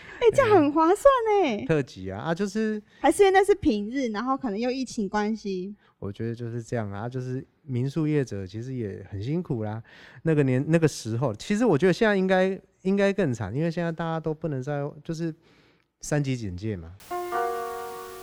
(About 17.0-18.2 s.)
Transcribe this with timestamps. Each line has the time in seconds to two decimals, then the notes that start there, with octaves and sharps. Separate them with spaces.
17.11 F4
17.32 A#3 F#4 A#4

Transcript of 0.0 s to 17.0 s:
哎、这样很划算哎，特辑啊啊，就是还是因为那是平日，然后可能又疫情关系，我觉得就是这样啊，就是民宿业者其实也很辛苦啦。那个年那个时候，其实我觉得现在应该应该更惨，因为现在大家都不能再就是三级警戒嘛。